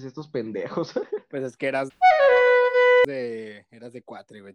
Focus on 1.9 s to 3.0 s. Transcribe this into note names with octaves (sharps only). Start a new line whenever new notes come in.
F#5
D#5
C#5
B4
B4